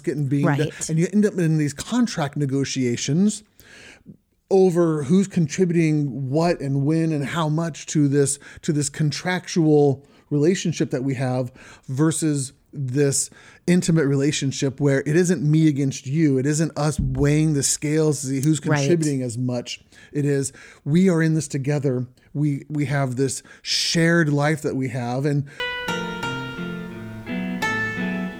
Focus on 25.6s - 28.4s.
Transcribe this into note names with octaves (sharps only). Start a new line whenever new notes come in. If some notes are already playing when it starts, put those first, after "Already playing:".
Already playing: B4
F3 A3 A#4
C3 A#4
F3 A3
A2
F#3 B3 E4 G#4
A2 A4
F#3 B3 E4 G#4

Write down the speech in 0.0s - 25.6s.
getting beamed? Right. And you end up in these contract negotiations over who's contributing what and when and how much to this to this contractual relationship that we have versus this intimate relationship where it isn't me against you it isn't us weighing the scales to see who's Right. contributing as much it is we are in this together we we have this shared life that we have and